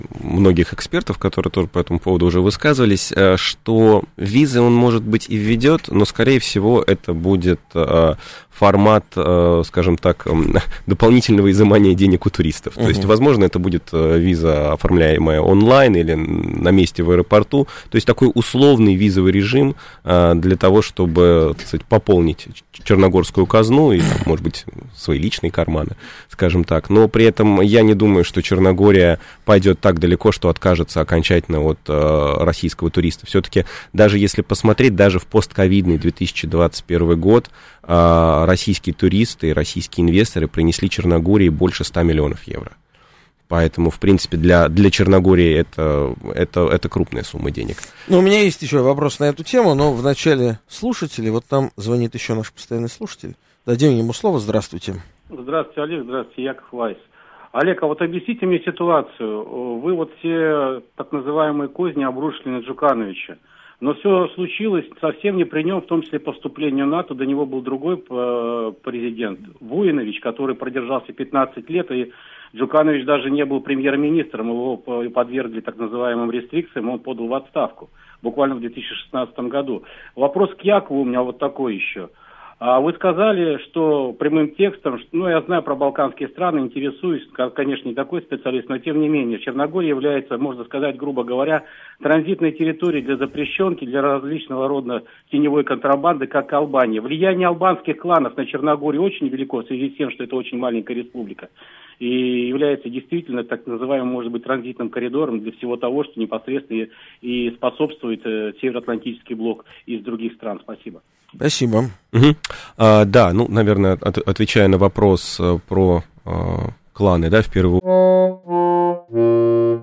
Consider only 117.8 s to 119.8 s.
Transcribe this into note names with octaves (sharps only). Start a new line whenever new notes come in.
F#3
F3
A#2